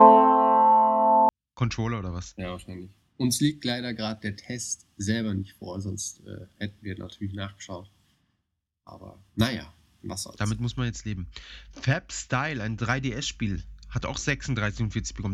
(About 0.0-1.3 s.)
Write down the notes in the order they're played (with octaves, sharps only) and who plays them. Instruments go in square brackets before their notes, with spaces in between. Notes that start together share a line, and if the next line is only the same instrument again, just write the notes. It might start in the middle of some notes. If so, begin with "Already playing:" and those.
Already playing: [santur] A3 C4